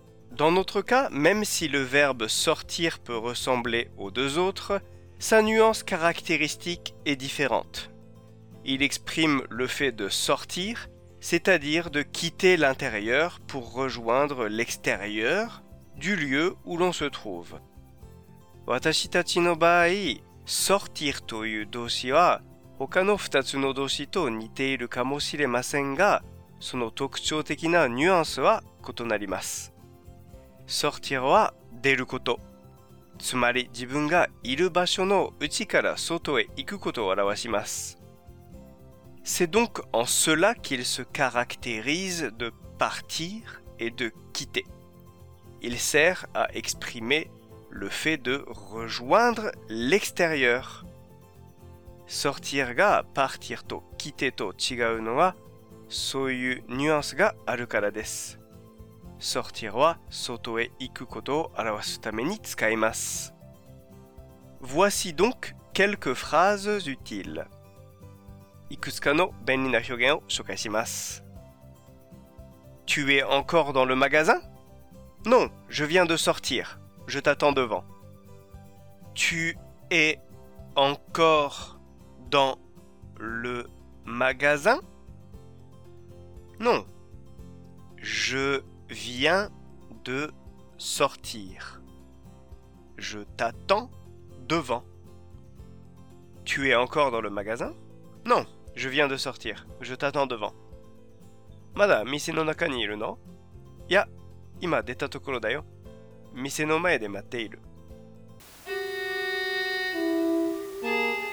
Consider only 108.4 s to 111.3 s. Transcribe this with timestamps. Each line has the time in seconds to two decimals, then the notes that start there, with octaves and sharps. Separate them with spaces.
108.67 F#4 G4
109.95 E4 G4
110.83 A#3 G#4 A5